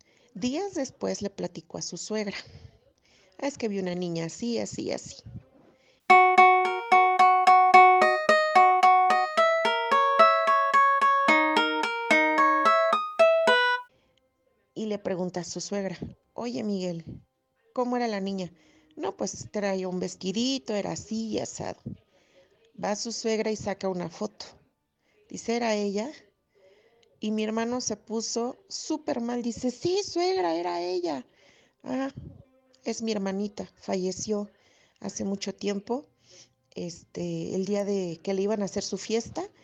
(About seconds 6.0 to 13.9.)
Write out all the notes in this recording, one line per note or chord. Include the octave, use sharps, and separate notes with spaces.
F#4
F#4
A#4
F#4
F#4
F#4
F#4
D#5
D#5
F#4
F#4
D#5
E5
A#4
C#5
E5
C#5
C#5
C#5
D#4
A#4
A#4
D#4
C#5
E5
D#6
E5
B4